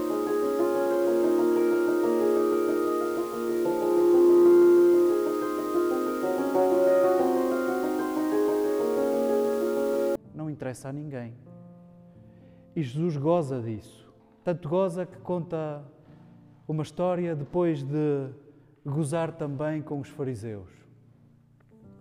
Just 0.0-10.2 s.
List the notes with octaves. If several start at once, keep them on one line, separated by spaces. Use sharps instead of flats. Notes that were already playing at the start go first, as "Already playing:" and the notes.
Already playing: A#3 D#4 F4 C5 C#5
G#3
G#4
C#4
F4
C#4
C5
A#3
D#4
A#3
A#4
A#3
D#4
A#3
G#4
D#4
A#4
D#4
D#5
F5
F4
A#3
A#4
F3
G#3
F3
C4
D#5
F4
A#3
C5
D#4
G#4
D#4
C5
D#5
F4
C4
A#4
F#3
C#4
F#3
F4
D#5
F#4
C4
C5
F5
F#4
D#4
C5
D#4
G#4
D#4
C#5
A#3
C#4
A#3
G#4
C#4
F4
C#4
A#4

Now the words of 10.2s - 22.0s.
Não interessa a ninguém. E Jesus goza disso. Tanto goza que conta uma história depois de gozar também com os fariseus.